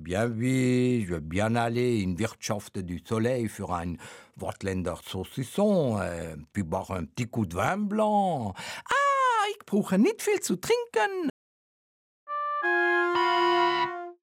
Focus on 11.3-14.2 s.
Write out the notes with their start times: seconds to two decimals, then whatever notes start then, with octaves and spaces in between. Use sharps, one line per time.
12.29 D5
12.63 F4 G#5
13.15 C#2 F#4 B5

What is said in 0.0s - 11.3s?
Bien oui, je bien aller in Wirtschaft du Soleil für ein Wortländer Saucisson, äh, puis boire un petit coup de vin blanc. Ah, ich brauche nicht viel zu trinken.